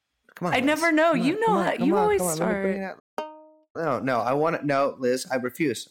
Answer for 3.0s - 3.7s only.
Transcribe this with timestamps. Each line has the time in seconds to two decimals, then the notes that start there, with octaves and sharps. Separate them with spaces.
3.18 D#4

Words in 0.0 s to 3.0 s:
Come on. I Liz. never know. Come on, You know on, that. You on, always come on, let me bring start.